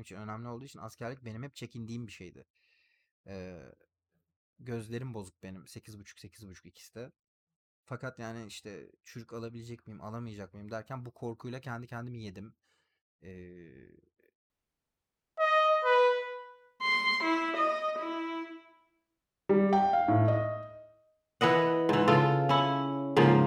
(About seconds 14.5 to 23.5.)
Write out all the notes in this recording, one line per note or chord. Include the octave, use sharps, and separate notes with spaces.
D#5
B4
C6
E4
D#5
E4
G3
G5
F5
A2
D#5
E3 B4 D#5 F#5
G#2 E3
C#3 F4 A4
C#4 E4
G#2 C#3 F3 A#3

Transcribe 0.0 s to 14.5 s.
için önemli olduğu için askerlik benim hep çekindiğim bir şeydi. Ee, gözlerim bozuk benim. sekiz buçuk sekiz buçuk ikisi de. Fakat yani işte çürük alabilecek miyim, alamayacak mıyım derken bu korkuyla kendi kendimi yedim. Ee,